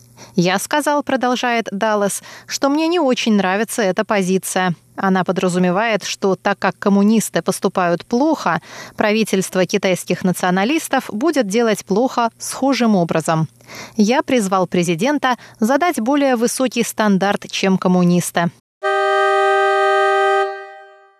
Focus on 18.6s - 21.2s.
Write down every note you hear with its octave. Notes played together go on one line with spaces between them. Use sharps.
G4 D#5